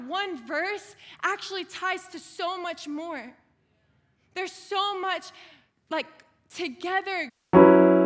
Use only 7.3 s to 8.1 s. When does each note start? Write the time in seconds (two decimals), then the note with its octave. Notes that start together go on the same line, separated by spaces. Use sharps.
7.53 F#3 C#4 E4 B4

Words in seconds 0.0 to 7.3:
one verse actually ties to so much more. There's so much like together,